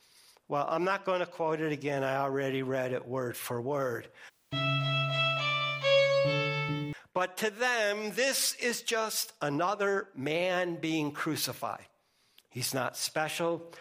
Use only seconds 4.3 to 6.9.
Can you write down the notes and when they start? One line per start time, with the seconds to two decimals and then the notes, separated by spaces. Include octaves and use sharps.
4.53 C#3 E5
4.82 E5
5.10 E5
5.39 D5
5.82 C#5
6.25 D3 A4
6.69 D3